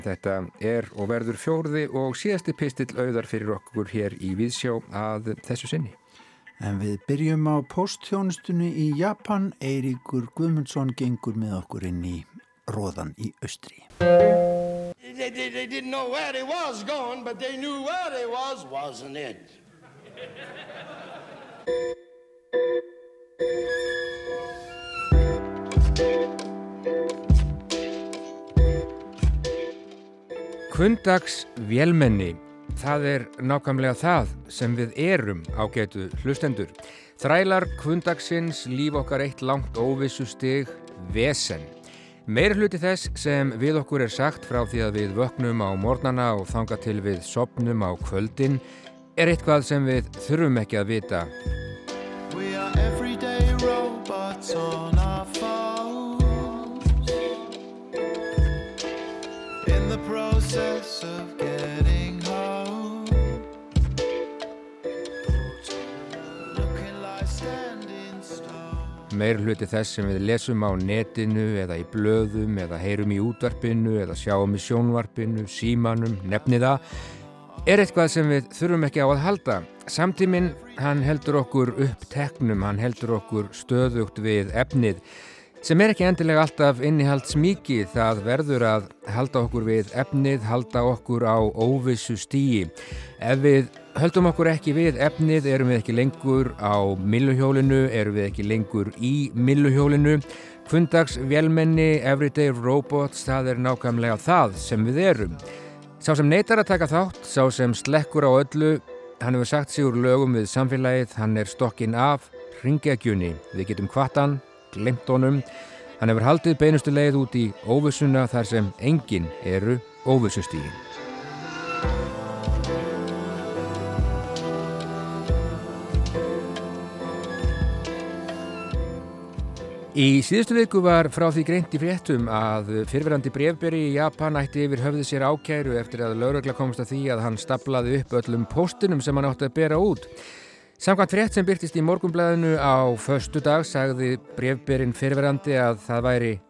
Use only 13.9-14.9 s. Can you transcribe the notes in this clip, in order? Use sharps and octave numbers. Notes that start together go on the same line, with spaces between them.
F3
G#3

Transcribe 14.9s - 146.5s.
They, they, they didn't know where they was going, but they knew where they was, wasn't it? Kundags vélmenni, það er nákvæmlega það sem við erum á getu hlustendur. Þrælar kundagsins líf okkar eitt langt óvissu stig vesen. Meir hluti þess sem við okkur er sagt frá því að við vöknum á mornana og þanga til við sopnum á kvöldin er eitthvað sem við þurfum ekki að vita process of getting home. Meir hluti þess sem við lesum á netinu eða í blöðum eða heyrum í útvarpinu eða sjáum í sjónvarpinu, símanum, nefniða er eitthvað sem við þurfum ekki á að halda. Samtíminn, hann heldur okkur uppteknum, hann heldur okkur stöðugt við efnið sem er ekki endilega alltaf innihald smíkið, það verður að halda okkur við efnið, halda okkur á óvissu stíi. Ef við höldum okkur ekki við efnið, erum við ekki lengur á milluhjólinu, erum við ekki lengur í milluhjólinu. Kundags velmenni, everyday robots, það er nákvæmlega það sem við erum. Sá sem neytar að taka þátt, sá sem slekkur á öllu, hann hefur sagt sig úr lögum við samfélagið, hann er stokkinn af ringegjunni. Við getum kvartan, glemt honum, hann hefur haldið beinustu leið út í óvissuna þar sem enginn eru óvissustígin. Í síðustu viku var frá því greint í fréttum að fyrverandi brefberi í Japan ætti yfir höfðu sér ákæru eftir að laurugla komst að því að hann staplaði upp öllum postunum sem hann átti að bera út. Samkvæmt frétt sem byrtist í morgumblæðinu á förstu dag sagði brefberin fyrverandi að það væri